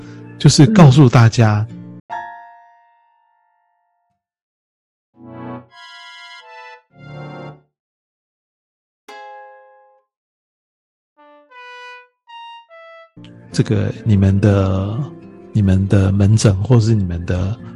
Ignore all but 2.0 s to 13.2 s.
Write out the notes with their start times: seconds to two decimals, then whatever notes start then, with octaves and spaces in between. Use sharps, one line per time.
2.10 F5 A5 A#5 G#6 A6
5.16 F#2 B2 A3 B3 C#4 E4
5.71 F5 B5 C6 G#6
6.40 B4 E5 A5
6.93 D2 A#2 D3 F#3 C4 F5
9.08 G#4 C5 E5 G#5
11.18 D4
11.51 B4
12.28 A#5
12.70 E5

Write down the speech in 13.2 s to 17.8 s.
这个你们的你们的门诊或是你们的